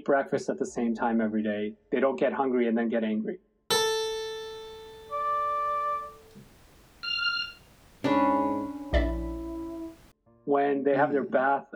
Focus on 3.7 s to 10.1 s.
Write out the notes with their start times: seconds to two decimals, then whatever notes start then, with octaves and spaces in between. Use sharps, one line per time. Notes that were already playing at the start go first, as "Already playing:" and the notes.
3.71 A4
5.12 D5
7.03 F6
8.04 G#2 C#4 D4 G#4 B4
8.93 A#1 E4 D5 E5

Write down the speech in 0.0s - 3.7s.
breakfast at the same time every day, they don't get hungry and then get angry.